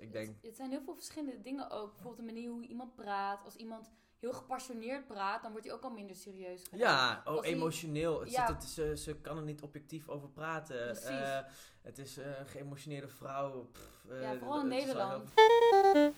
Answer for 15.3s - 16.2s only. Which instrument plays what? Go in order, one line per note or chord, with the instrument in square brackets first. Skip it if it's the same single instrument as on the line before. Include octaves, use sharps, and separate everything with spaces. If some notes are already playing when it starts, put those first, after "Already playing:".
[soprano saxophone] A4
A#4
A#4
G4
G4
D4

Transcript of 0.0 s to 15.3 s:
Ik denk, Het, het zijn heel veel verschillende dingen ook. Bijvoorbeeld de manier hoe iemand praat. Als iemand heel gepassioneerd praat, dan wordt hij ook al minder serieus genomen. Ja, oh, hij- emotioneel. Het Ja. zit, het, ze, ze kan er niet objectief over praten. Precies. Eh, het is een geëmotioneerde vrouw. Pff, eh, Ja, vooral in Nederland.